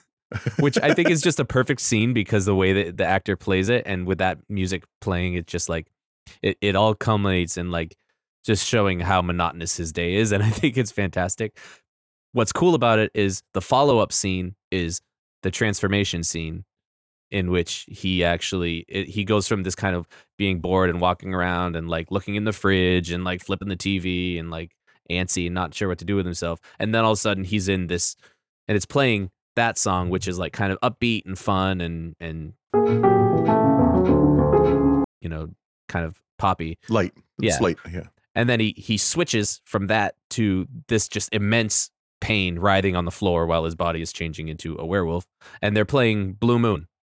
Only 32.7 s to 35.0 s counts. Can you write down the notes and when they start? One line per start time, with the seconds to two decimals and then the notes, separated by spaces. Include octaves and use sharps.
32.74 A#3 G#4
32.89 A#2
33.03 F#3 G4
33.18 A#2
33.33 E3
33.48 A3
33.64 C#3
33.79 E2
33.93 F#3
34.09 D2
34.23 D3
34.38 D2
34.52 F3 G#4
34.67 C#2
34.82 C#3